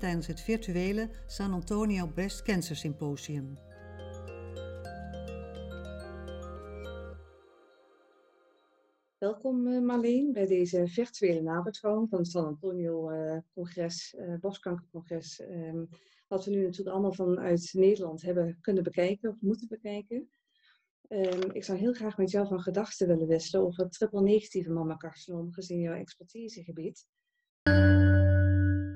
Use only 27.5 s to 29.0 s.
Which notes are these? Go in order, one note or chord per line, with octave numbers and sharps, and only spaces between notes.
F#2 D4 F#6 G#6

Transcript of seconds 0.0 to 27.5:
tijdens het virtuele San Antonio Breast Cancer Symposium. Welkom uh, Marleen bij deze virtuele nabeschouwing van het San Antonio uh, congres, uh, borstkankercongres. Um, wat we nu natuurlijk allemaal vanuit Nederland hebben kunnen bekijken of moeten bekijken. Um, ik zou heel graag met jou van gedachten willen wisselen over het triple negatieve mammacarcinoom gezien jouw expertisegebied.